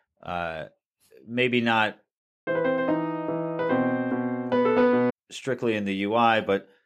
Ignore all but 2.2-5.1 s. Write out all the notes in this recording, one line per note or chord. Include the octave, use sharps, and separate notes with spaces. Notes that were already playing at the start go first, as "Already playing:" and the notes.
E3 C5
B4
C4 C5
C5
E3 D#4 D#5
E3
B4
B2 C4 C5
B2
B3 B4
A4
B3 B4
B2